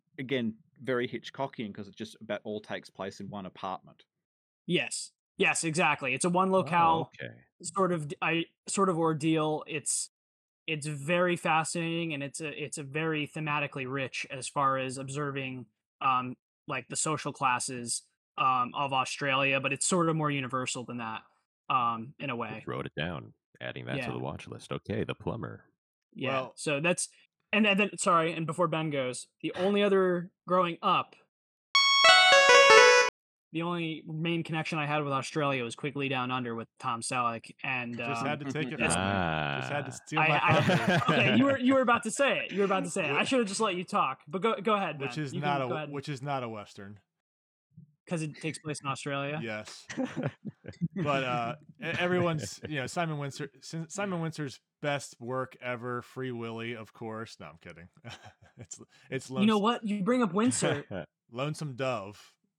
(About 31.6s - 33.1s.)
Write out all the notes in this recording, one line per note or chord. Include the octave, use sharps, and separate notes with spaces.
C#6
E5
F#5
C#5
B4
C#5
A4
B4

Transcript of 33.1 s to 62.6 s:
the only main connection I had with Australia was Quigley Down Under with Tom Selleck, and Just um, had to take it from it's- Ah. Just had to steal I- my I- thunder. okay, you were you were about to say it. You were about to say it. I should have just let you talk. But go go ahead. which is You not a ahead which is not a western. because it takes place in Australia. Yes, but uh, everyone's you know Simon Wincer Simon Wincer's best work ever, Free Willy, of course. No, I'm kidding. it's it's lonesome. You know what? You bring up Wincer. Lonesome Dove.